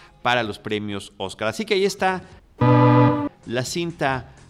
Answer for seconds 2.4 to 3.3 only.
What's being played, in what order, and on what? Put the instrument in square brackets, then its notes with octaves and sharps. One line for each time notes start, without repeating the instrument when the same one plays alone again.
[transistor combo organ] B2 [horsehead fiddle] D4